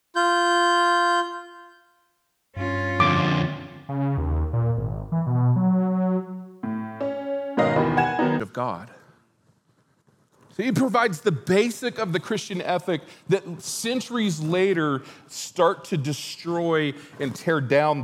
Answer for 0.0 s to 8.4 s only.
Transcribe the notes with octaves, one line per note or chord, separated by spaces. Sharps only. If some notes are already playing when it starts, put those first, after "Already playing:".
F4 G6
G2 C#4 F4
F2 D3 D6
C#3
D#2
A#2
G#1
E3
B2
F#3
A2
C#4
G#2 B2 D#3 C#4 D#5 F5
D#2 B2 D#3 E3 B5
F#5 G#5 G#6 E7
D#3 F#3 B3 D#4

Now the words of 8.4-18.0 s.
of God. So he provides the basic of the Christian ethic that centuries later start to destroy and tear down